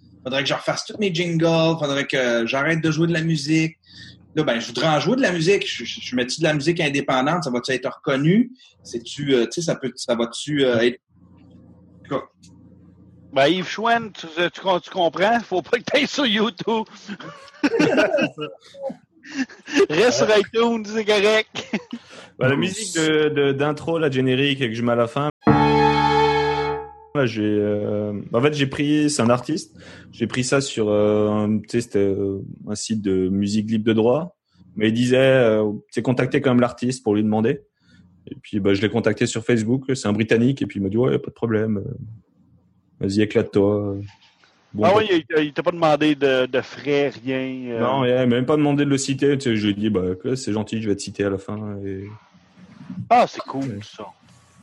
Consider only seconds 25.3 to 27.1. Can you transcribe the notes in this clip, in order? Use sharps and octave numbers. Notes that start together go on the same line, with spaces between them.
D2 A4 G#5